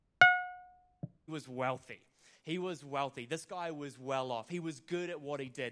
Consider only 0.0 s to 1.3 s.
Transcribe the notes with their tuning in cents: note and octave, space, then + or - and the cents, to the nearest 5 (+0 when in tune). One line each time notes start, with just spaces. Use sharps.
F#5 -35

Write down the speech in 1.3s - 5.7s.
was wealthy. He was wealthy. This guy was well off. He was good at what he did.